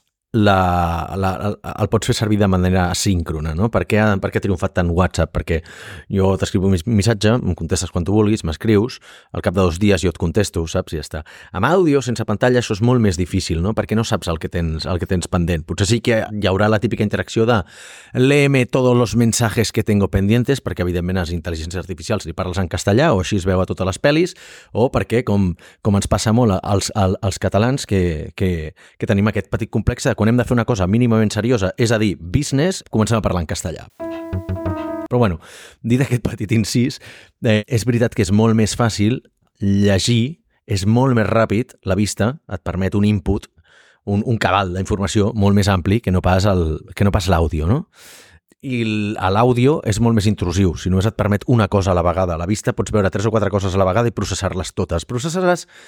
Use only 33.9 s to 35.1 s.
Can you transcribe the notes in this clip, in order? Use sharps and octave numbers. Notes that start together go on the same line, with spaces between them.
E4
F#2
F#2
E4
F#2 D#4
E4
E4